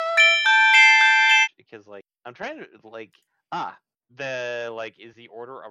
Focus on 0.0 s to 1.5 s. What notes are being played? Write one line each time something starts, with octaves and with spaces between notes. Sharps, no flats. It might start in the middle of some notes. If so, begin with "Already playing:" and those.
Already playing: E5
A6 D7 G7
A5 G6
C7 E7 G7
G6
E7 G7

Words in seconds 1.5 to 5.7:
because like I'm trying to like ah the like is the Order a